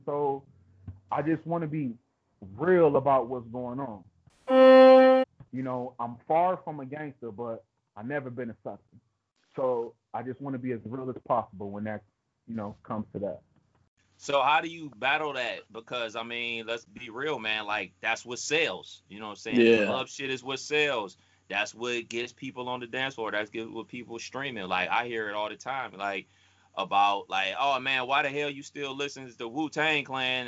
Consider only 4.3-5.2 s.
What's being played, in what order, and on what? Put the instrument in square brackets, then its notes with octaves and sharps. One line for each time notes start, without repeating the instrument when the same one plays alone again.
[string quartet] C4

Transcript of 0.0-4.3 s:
So I just want to be real about what's going on.